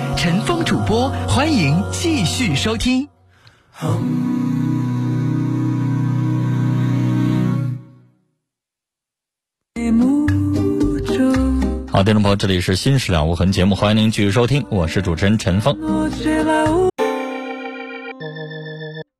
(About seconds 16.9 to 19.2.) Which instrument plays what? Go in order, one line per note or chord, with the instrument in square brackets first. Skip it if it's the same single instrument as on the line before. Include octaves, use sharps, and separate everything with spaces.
[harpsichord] C4 [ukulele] D4 F#4 A4 [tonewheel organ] A#4 G5
[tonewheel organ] D#3 A6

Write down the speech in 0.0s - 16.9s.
陈峰主播，欢迎继续收听。好，听众朋友，这里是《心事了无痕》节目，欢迎您继续收听，我是主持人陈峰。